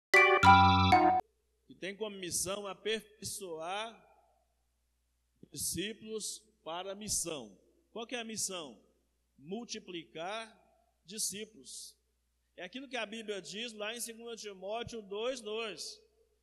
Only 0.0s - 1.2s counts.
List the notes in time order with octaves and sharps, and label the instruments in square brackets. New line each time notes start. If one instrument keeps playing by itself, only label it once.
[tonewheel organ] F#4 G4 D5 [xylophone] B6 D7
[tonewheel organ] F#2 D6 E6 [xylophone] G5 B5 F6
[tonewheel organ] D#4 F4 [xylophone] F#5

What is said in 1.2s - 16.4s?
que tem como missão aperfeiçoar discípulos para a missão. Qual que é a missão? Multiplicar discípulos. É aquilo que a Bíblia diz lá em 2 Timóteo 2:2.